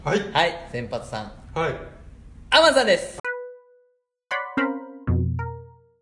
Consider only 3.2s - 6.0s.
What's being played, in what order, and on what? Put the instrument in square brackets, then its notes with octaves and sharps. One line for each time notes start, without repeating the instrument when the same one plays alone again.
[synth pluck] B4
C#5 D5 F#5 B5 C6
C4 C#4 A#4 C5 F5 B5
F2 B2
A#4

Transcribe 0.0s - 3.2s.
はいはい、先発さん。はいアマンさんです。